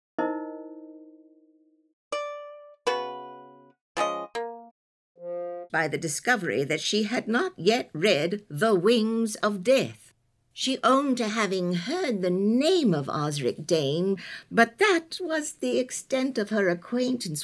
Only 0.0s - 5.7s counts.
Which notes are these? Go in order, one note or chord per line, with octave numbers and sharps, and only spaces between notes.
D#4 E4 A#4 C5 D#5
D5
C#3 B3 F#4 B4
F3 G#3 C#4 D#5
A#3
F3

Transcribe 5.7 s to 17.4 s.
by the discovery that she had not yet read The Wings of Death. She owned to having heard the name of Osric Dane, but that was the extent of her acquaintance